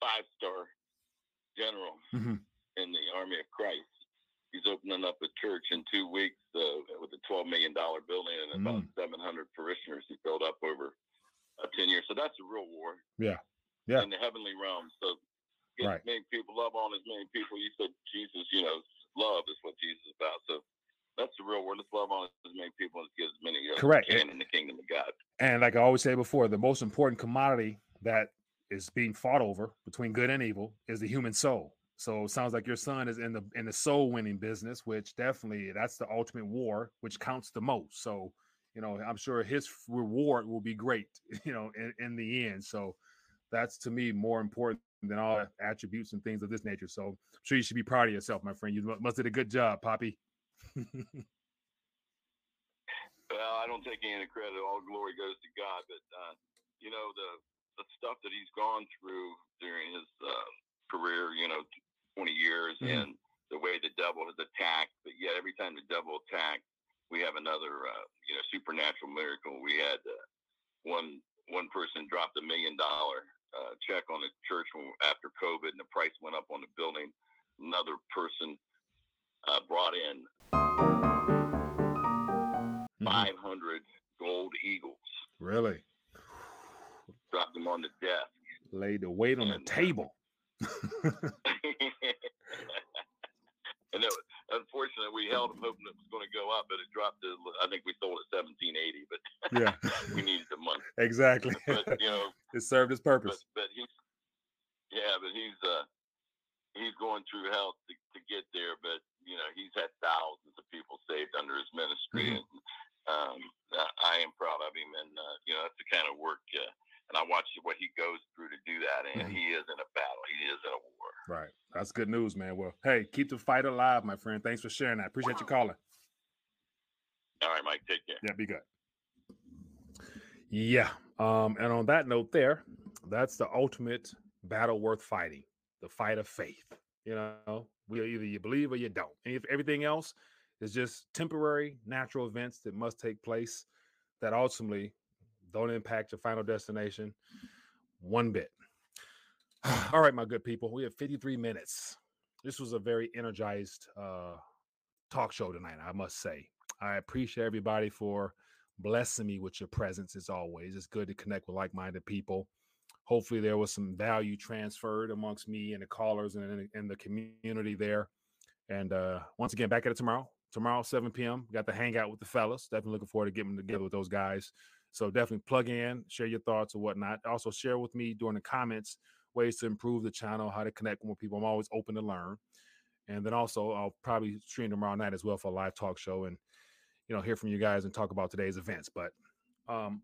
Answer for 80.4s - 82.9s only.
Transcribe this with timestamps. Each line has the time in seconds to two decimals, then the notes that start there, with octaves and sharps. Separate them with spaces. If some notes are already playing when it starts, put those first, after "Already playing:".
80.53 D2 C6 D#6
80.78 C3 D#3 F#3 A#3 A#5 D6
81.03 D2 C6 D#6
81.28 D3 G3
81.53 D2
81.78 D3 G3
81.96 D#6
82.03 A#2 A#5 D6
82.28 G3 A#3 G5
82.53 A#2 F#5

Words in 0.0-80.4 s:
five-star general Mhm. in the Army of Christ. He's opening up a church in two weeks uh, with a twelve million dollar building and about Mm. seven hundred parishioners he built up over uh, ten years. So that's a real war Yeah. Yeah. in the heavenly realm. So get Right. as many people, love on as many people. You said Jesus, you know, love is what Jesus is about. So that's the real word. Let's love on as many people as get as many as Correct. can in the kingdom of God. And like I always say before, the most important commodity that is being fought over between good and evil is the human soul. So it sounds like your son is in the in the soul winning business, which definitely that's the ultimate war, which counts the most. So, you know, I'm sure his reward will be great, you know, in, in the end. So that's to me more important than all attributes and things of this nature. So I'm sure you should be proud of yourself, my friend. You must did a good job, Poppy. Well, I don't take any of the credit. All glory goes to God. But uh, you know the the stuff that he's gone through during his uh, career, you know, twenty years, Mhm. and the way the devil has attacked. But yet, every time the devil attacks, we have another, uh, you know, supernatural miracle. We had uh, one one person dropped a million dollar uh, check on the church after COVID, and the price went up on the building. Another person uh, brought in